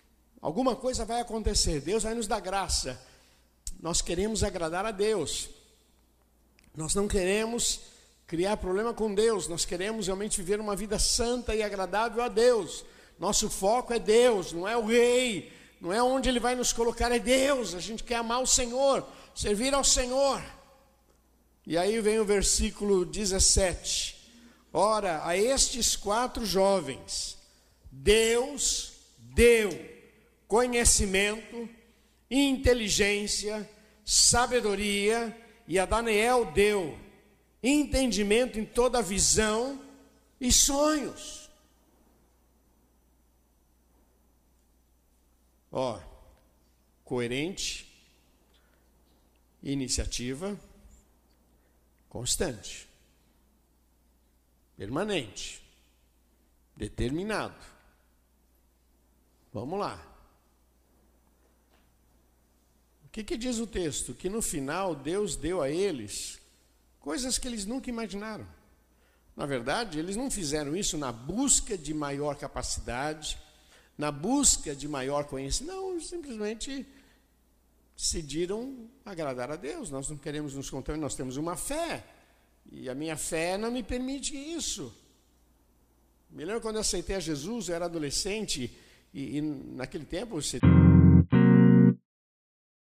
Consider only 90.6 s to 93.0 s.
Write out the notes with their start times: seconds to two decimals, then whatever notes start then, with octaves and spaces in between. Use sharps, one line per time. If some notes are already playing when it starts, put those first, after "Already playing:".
90.63 F2 C3 D#3 F#3
91.33 C3 F#3 A#3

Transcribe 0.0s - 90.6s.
Alguma coisa vai acontecer, Deus vai nos dar graça. Nós queremos agradar a Deus. Nós não queremos criar problema com Deus, nós queremos realmente viver uma vida santa e agradável a Deus. Nosso foco é Deus, não é o rei, não é onde ele vai nos colocar, é Deus. A gente quer amar o Senhor, servir ao Senhor. E aí vem o versículo 17. Ora, a estes quatro jovens, Deus deu conhecimento, inteligência, sabedoria, e a Daniel deu entendimento em toda visão e sonhos. Ó, coerente, iniciativa, constante, permanente, determinado. Vamos lá. O que, que diz o texto? Que no final Deus deu a eles coisas que eles nunca imaginaram. Na verdade, eles não fizeram isso na busca de maior capacidade, na busca de maior conhecimento, não, simplesmente decidiram agradar a Deus. Nós não queremos nos contaminar, nós temos uma fé, e a minha fé não me permite isso. Me lembro quando eu aceitei a Jesus, eu era adolescente, e, e, naquele tempo você